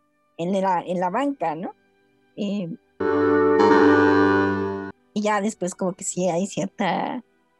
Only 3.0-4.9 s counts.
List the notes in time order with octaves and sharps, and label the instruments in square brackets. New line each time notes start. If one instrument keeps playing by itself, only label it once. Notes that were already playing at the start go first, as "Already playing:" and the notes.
Already playing: [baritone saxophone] G2 [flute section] D4 F#4 A4
[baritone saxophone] G#2
G2